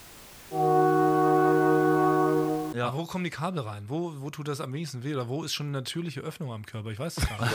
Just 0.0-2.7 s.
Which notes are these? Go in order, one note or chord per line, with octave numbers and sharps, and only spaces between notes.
D#3 F#4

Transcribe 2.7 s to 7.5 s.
Ja. Aber wo kommen die Kabel rein? Wo, wo tut das am wenigsten weh? Oder wo ist schon eine natürliche Öffnung am Körper? Ich weiß es gar nicht.